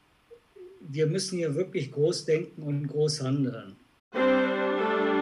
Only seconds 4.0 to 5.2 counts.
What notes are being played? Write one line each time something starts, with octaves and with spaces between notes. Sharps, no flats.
G3 C4 D4 C5
A3 A4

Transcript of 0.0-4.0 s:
Wir müssen hier wirklich groß denken und groß handeln.